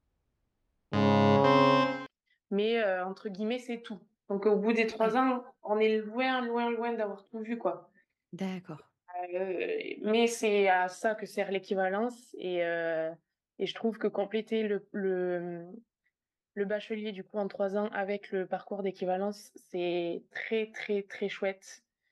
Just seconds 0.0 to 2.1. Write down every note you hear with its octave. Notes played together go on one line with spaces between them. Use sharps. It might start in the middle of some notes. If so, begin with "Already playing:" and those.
G#2 C#3
C4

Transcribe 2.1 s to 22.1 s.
Mais euh, entre guillemets, c'est tout. Donc au bout des trois ans, on est loin, loin, loin d'avoir tout vu, quoi. D'accord. Euh, mais c'est à ça que sert l'équivalence. Et, euh, et je trouve que compléter le, le, le bachelier, du coup, en trois ans avec le parcours d'équivalence, c'est très, très, très chouette.